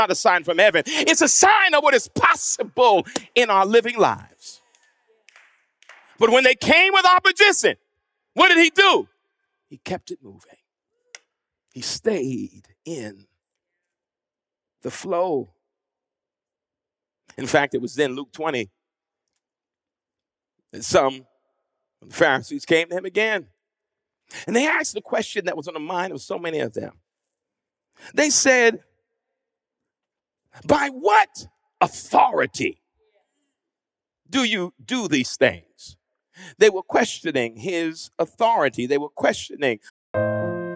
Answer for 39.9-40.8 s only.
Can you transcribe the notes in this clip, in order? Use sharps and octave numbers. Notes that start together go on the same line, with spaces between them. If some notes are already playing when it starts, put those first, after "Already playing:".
A2 C5 D#5
F3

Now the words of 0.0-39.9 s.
not a sign from heaven. It's a sign of what is possible in our living lives. But when they came with opposition, what did he do? He kept it moving. He stayed in the flow. In fact, it was then Luke 20 that some the Pharisees came to him again. And they asked the question that was on the mind of so many of them. They said, by what authority do you do these things? They were questioning his authority. They were questioning